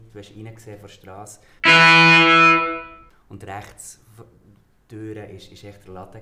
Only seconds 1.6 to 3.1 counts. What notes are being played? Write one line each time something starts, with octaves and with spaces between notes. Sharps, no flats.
E4 B4